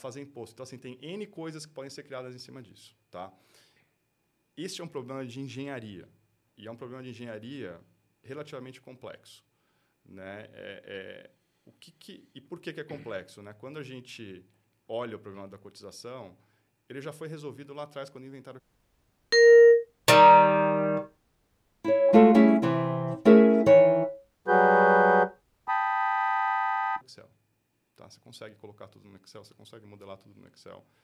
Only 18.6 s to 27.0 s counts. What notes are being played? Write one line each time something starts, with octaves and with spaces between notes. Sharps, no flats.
A#4
D#3 G3
E4 C#5
G#3 A3 F4 F#4 A4
G3 A3 C#4 E4 G#4 E5
C3 E3 C4 E4
A3 C#4 E4 G#4 A#4 E5
D#3 E3 E4 C#5
F#3 G3 F#4 G#4 B4 G6
G5 A5 B5 D#6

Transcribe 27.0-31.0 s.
o Excel. Tá? Você consegue colocar tudo no Excel, você consegue modelar tudo no Excel,